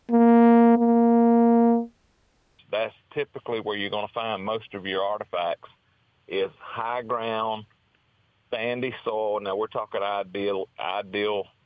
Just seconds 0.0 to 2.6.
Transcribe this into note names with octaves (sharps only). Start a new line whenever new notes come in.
A#3
A#3